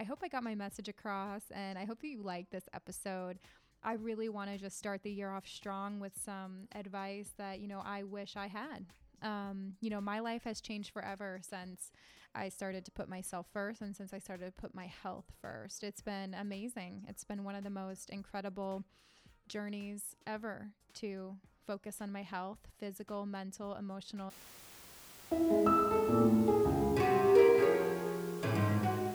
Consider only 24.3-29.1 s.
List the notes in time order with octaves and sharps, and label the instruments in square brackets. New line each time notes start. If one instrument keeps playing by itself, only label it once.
[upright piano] E4
G#3
E6
A4
A#2
A2
G#4
C#2
[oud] C3 F#4
E4 A#4
F3 G#4 C#5
A2 C3 E3
G#2
F#4